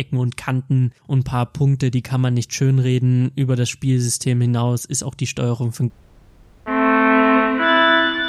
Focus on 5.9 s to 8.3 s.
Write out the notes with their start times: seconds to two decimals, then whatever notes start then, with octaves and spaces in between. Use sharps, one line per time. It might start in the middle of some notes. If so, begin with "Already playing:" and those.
6.68 A3 C4
7.59 E4 F#6 A6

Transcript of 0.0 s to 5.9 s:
Ecken und Kanten und ein paar Punkte, die kann man nicht schönreden. Über das Spielsystem hinaus ist auch die Steuerung von